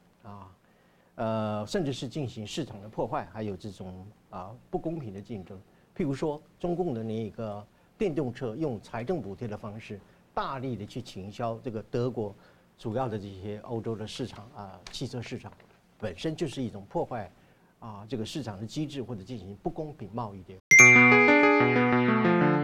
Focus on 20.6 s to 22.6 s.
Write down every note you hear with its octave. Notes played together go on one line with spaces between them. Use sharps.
C7
B2 D7
B3
G#4
D4
G#4
B2
B3
B2
A3
F3
D3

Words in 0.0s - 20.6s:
啊，呃，甚至是进行市场的破坏，还有这种啊不公平的竞争。譬如说，中共的那个电动车用财政补贴的方式。大力的去倾销这个德国主要的这些欧洲的市场啊，汽车市场本身就是一种破坏啊，这个市场的机制或者进行不公平贸易的。